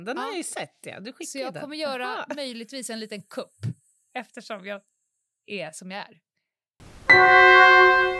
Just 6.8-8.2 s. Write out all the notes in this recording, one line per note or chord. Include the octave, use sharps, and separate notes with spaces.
F#4 C5 B6